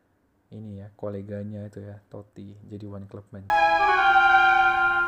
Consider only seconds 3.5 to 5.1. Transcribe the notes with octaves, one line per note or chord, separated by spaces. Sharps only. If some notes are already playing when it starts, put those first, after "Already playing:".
Already playing: E4 G#5
G4
F#4
F4 G5